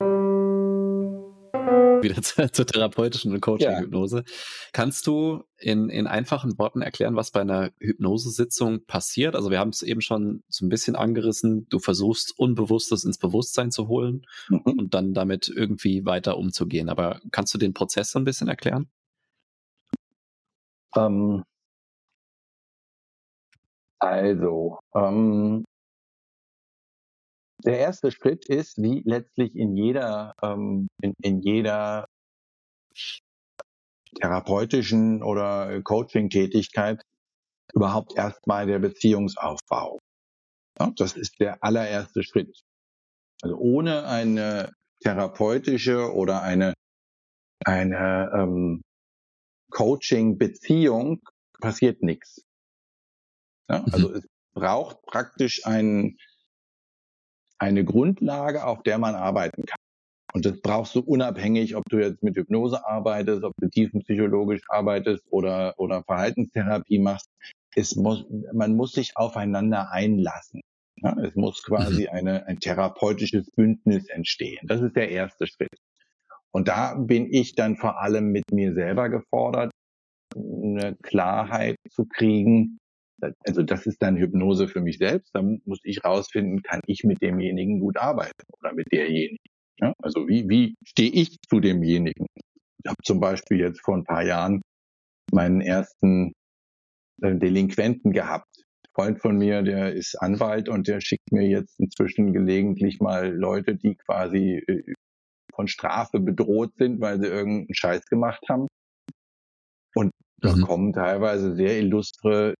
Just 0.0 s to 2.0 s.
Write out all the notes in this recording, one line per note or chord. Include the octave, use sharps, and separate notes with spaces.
G3
C4
B3